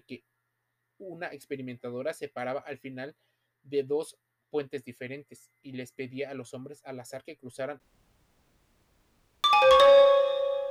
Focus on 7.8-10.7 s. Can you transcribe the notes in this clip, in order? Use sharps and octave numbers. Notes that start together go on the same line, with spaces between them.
D6
G#5
C5
C#6
C#5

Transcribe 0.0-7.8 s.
que una experimentadora separaba al final de dos puentes diferentes y les pedía a los hombres al azar que cruzaran